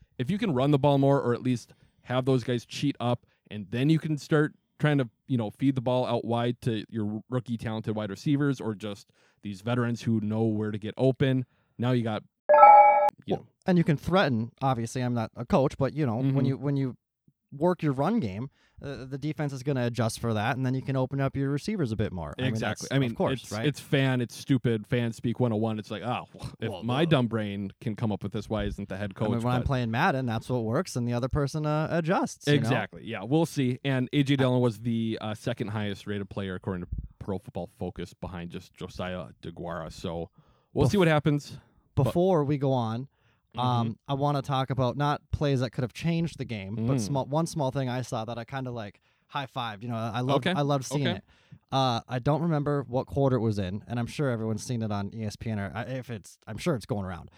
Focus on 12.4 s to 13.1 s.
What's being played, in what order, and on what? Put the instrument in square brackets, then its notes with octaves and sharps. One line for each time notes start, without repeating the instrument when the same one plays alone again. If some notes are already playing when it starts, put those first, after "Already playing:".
[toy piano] D5
A5
E6
G#5
E5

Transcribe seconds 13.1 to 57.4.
you know and you can threaten. Obviously, I'm not a coach, but you know when Mhm. you when you work your run game, uh, the defense is going to adjust for that, and then you can open up your receivers a bit more. exactly. I I mean, mean, of course, it's, right? it's fan, it's stupid. Fan speak 101. It's like, oh, if Well, my dumb brain can come up with this, why isn't the head I coach? mean, when I'm playing Madden, that's what works, and the other person uh, adjusts. you know? Exactly. Yeah, we'll see. And AJ Dillon was the uh, second highest rated player according to Pro Football Focus, behind just Josiah DeGuara. So we'll see what happens. Before we go on, Mm-hmm. um, I want to talk about not plays that could have changed the game, but Mm. small one small thing I saw that I kind of like high fived. You know, I love Okay, I loved seeing okay. it. Uh, I don't remember what quarter it was in, and I'm sure everyone's seen it on ESPN or I- if it's I'm sure it's going around.